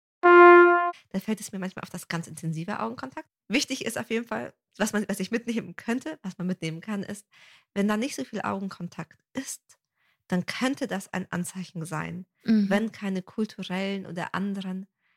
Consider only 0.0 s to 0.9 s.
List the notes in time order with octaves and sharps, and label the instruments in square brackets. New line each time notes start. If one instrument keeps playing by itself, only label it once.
[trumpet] F4